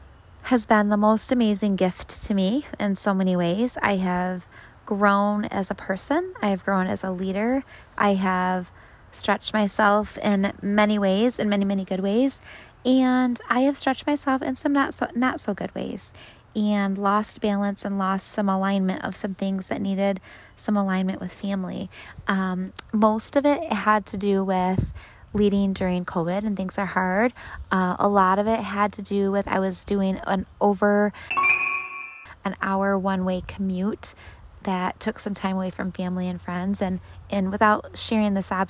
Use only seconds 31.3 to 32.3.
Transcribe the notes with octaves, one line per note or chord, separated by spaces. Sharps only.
E7
C#6
D7
D#7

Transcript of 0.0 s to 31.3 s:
has been the most amazing gift to me in so many ways. I have grown as a person, I have grown as a leader, I have stretched myself in many ways, in many, many good ways, and I have stretched myself in some not so not so good ways and lost balance and lost some alignment of some things that needed some alignment with family. Um, most of it had to do with leading during COVID and things are hard. Uh, a lot of it had to do with I was doing an over